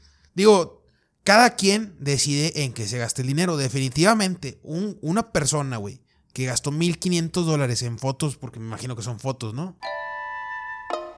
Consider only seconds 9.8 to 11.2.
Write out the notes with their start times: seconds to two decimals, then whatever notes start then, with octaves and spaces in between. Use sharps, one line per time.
9.83 D5 E5 G5 A5 B5
10.90 F4 D#5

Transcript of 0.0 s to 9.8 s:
digo, cada quien decide en qué se gasta el dinero. Definitivamente, un- una persona, güey, que gastó 1.500 dólares en fotos, porque me imagino que son fotos, ¿no?